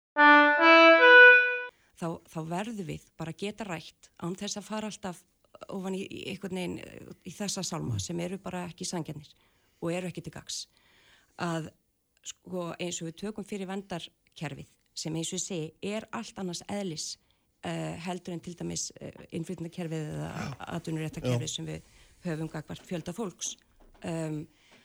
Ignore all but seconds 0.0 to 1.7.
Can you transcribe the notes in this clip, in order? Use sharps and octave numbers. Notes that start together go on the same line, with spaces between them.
D4
E4
B4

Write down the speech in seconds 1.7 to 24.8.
þá, þá verður við bara geta rætt án þess að fara alltaf ofan í, í einhvern veginn eh, í þessa sálma sem eru bara ekki sangjarnir og eru ekki til gags. Að sko, eins og við tökum fyrir vendarkerfið sem eins og ég segi er allt annars eðlis uh, heldur en til dæmis uh, innflytnakerfið eða atvinnuréttakerfið sem við höfum gagvart fjölda fólks. Um,